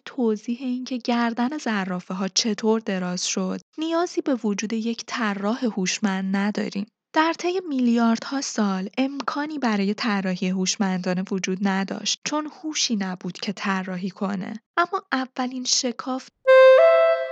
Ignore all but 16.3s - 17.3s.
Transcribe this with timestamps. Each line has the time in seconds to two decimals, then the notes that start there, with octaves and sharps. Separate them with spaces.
16.48 C5
16.78 E5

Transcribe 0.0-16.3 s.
توضیح اینکه گردن زرافه ها چطور دراز شد نیازی به وجود یک طراح هوشمند نداریم. در طی میلیاردها سال امکانی برای طراحی هوشمندانه وجود نداشت چون هوشی نبود که طراحی کنه. اما اولین شکاف